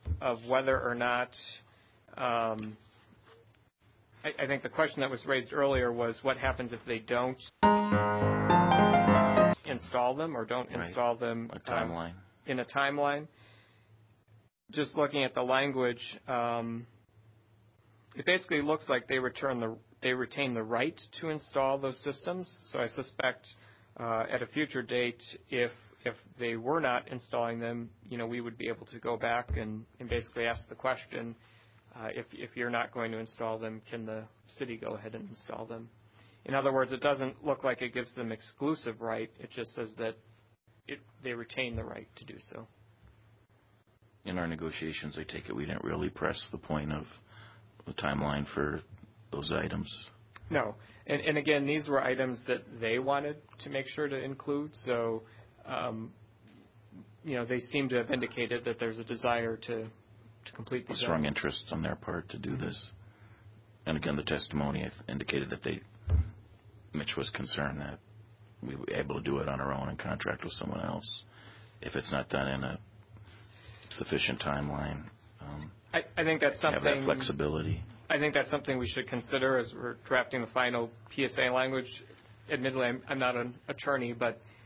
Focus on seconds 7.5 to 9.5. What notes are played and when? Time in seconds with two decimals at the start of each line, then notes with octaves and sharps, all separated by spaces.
7.63 G#3 A#5
7.92 G#2
8.21 G#1
8.50 F3 A5
8.71 G5
8.78 G#3
8.93 F5
9.07 G#2
9.15 E5
9.37 F3 D#5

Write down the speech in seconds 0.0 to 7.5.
of whether or not, um, I, I, think the question that was raised earlier was what happens if they don't